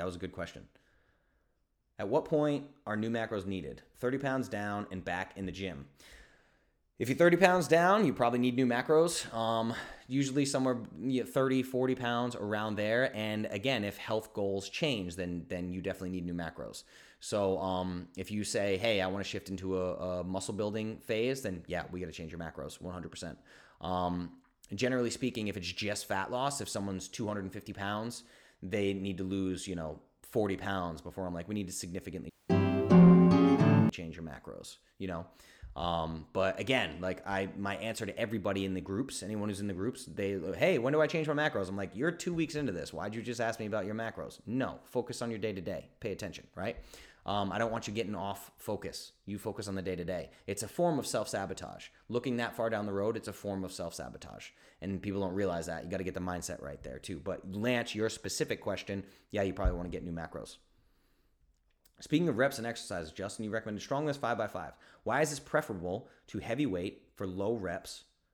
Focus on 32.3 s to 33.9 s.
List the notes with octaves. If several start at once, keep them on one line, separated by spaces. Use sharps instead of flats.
G2 C4 E4 G4
F3 G#3 C4 F#4 G4 D5
C4 C#4 F4 G4 G#4
A2 D3 E3 D#4 E4 A5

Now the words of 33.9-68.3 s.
change your macros, you know? Um, but again, like I, my answer to everybody in the groups, anyone who's in the groups, they, hey, when do I change my macros? I'm like, you're two weeks into this. Why'd you just ask me about your macros? No, focus on your day to day. Pay attention, right? Um, I don't want you getting off focus. You focus on the day to day. It's a form of self sabotage. Looking that far down the road, it's a form of self sabotage. And people don't realize that. You got to get the mindset right there, too. But Lance, your specific question, yeah, you probably want to get new macros. Speaking of reps and exercises, Justin, you recommended StrongLifts 5x5. Why is this preferable to heavy weight for low reps?